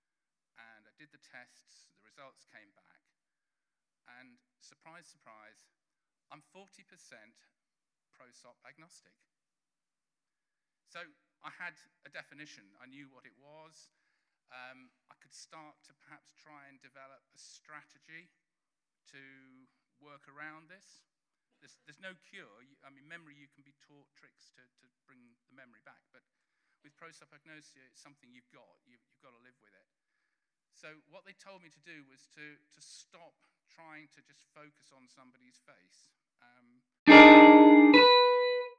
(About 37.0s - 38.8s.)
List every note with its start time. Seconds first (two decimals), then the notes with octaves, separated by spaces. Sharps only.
37.08 D4 D#4 G#4 A#4 D5
37.94 B4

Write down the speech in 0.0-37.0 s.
and I did the tests, the results came back, and surprise, surprise, I'm 40% pro-SOP agnostic. So I had a definition. I knew what it was. Um, I could start to perhaps try and develop a strategy to work around this. There's, there's no cure. I mean, memory, you can be taught tricks to, to bring the memory back. But with pro-SOP it's something you've got. You've, you've got to live with it. So, what they told me to do was to, to stop trying to just focus on somebody's face, um,